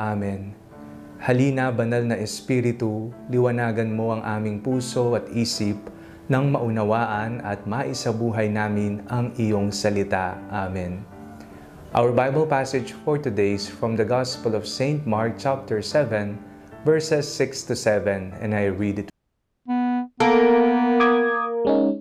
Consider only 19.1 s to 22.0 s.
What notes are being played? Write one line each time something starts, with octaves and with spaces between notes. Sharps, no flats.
B3
A#3 B3 A4
D6 D#6 G#6
G#3 C#4 D#4